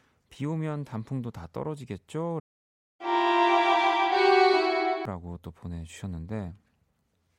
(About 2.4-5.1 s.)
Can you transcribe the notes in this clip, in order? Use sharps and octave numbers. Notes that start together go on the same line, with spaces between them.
E4 F4 G4 A#5
F#4 G4 F#5
E4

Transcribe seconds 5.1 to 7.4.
라고 또 보내주셨는데,